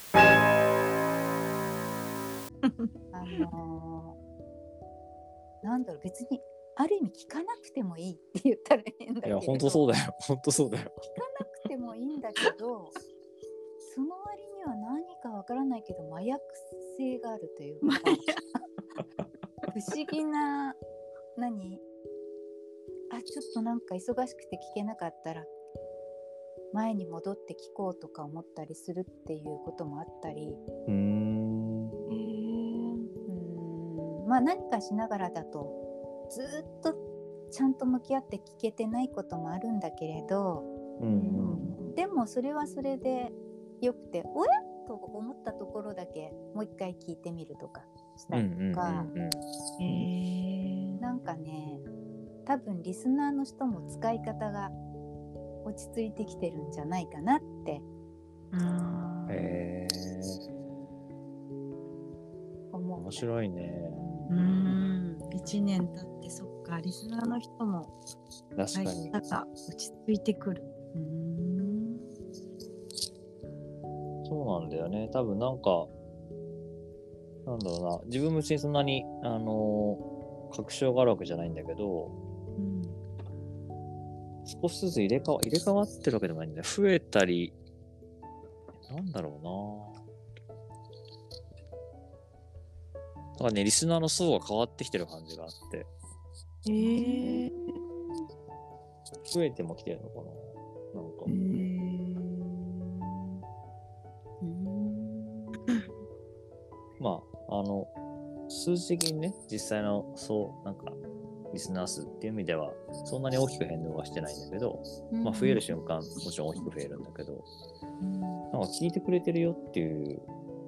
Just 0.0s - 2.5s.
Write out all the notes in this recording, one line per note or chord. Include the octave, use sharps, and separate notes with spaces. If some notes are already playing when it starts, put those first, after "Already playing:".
A1 G#5 G#6 E7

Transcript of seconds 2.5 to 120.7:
あのーなんだろう別にある意味聞かなくてもいいって言ったら変だけどいや、本当そうだよ。本当そうだよ。聞かなくてもいいんだけどその割には何かわからないけど麻薬性があるというか不思議な何？あちょっとなんか忙しくて聞けなかったら前に戻って聞こうとか思ったりするっていうこともあったりうーん。うーんまあ何かしながらだとずっとちゃんと向き合って聞けてないこともあるんだけれどうんでもそれはそれでよくておやと思ったところだけもう一回聞いてみるとかしたうん。うんりとか、うんなんかね多分リスナーの人も使い方が落ち着いてきてるんじゃないかなってうん。面白いね。うん1年経ってそっかリスナーの人も 確かに。落ち着いてくる。うんそうなんだよね。多分なんか、なんだろうな。自分も別にそんなに、あの確証があるわけじゃないんだけど、うん少しずつ入れ替わ入れ替わってるわけでもないんだよ。増えたり、なんだろうな。なんかね、リスナーの層が変わってきてる感じがあって、へえ増えてもきてるのかな。なんか、うん。まあ、あの、数字的にね、実際の、そう、なんか、リスナー数っていう意味では、そんなに大きく変動はしてないんだけど、まあ、増える瞬間、もちろん大きく増えるんだけど、なんか聞いてくれてるよっていう、